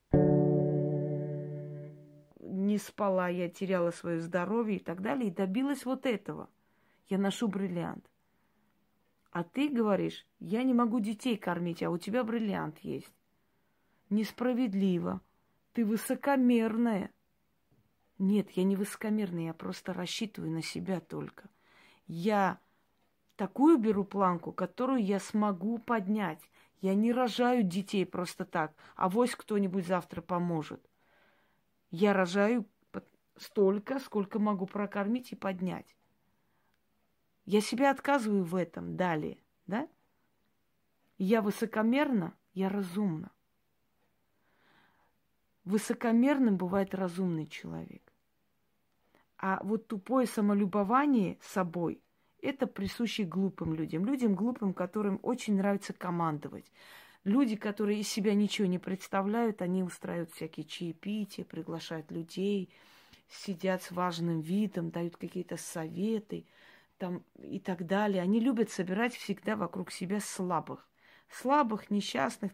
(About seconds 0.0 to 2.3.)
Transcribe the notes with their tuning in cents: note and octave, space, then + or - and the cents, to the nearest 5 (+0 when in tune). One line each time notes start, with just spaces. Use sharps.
D3 +0 F#3 -35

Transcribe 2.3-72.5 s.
не спала, я теряла свое здоровье и так далее, и добилась вот этого. Я ношу бриллиант. А ты говоришь, я не могу детей кормить, а у тебя бриллиант есть. Несправедливо. Ты высокомерная. Нет, я не высокомерная, я просто рассчитываю на себя только. Я такую беру планку, которую я смогу поднять. Я не рожаю детей просто так, а вось кто-нибудь завтра поможет. Я рожаю столько, сколько могу прокормить и поднять. Я себя отказываю в этом далее, да? Я высокомерна, я разумна. Высокомерным бывает разумный человек. А вот тупое самолюбование собой– это присуще глупым людям. Людям глупым, которым очень нравится командовать. Люди, которые из себя ничего не представляют, они устраивают всякие чаепития, приглашают людей, сидят с важным видом, дают какие-то советы там, и так далее. Они любят собирать всегда вокруг себя слабых. Слабых, несчастных